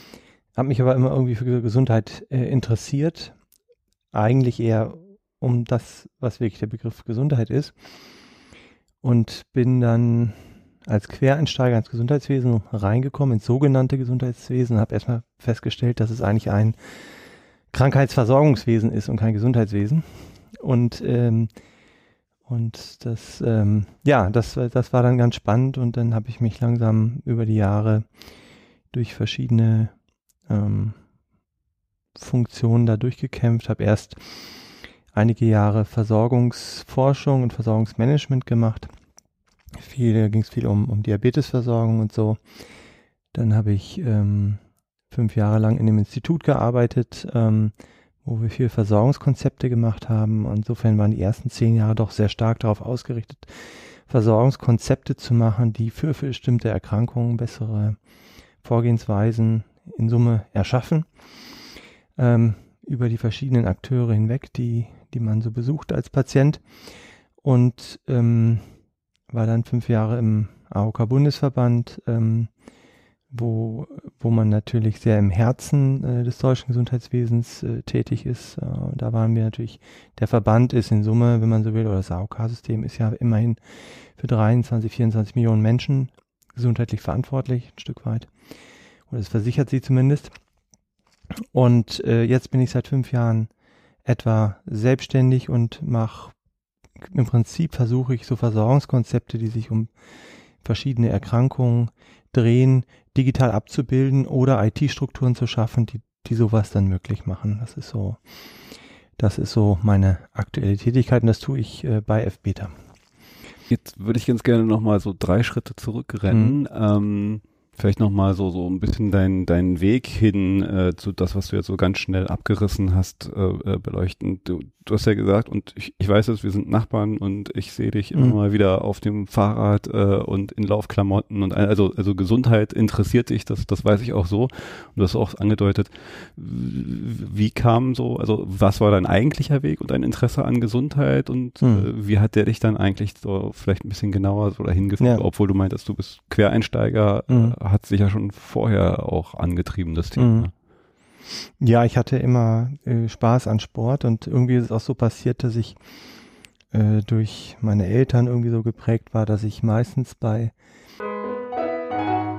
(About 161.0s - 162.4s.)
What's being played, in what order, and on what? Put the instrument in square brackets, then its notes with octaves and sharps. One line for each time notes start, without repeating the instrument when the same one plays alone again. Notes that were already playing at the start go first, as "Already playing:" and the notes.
Already playing: [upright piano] G#3 B4
B3
F#5
B3 E4 E5
G#2 F#5
G#5
F#4 F#5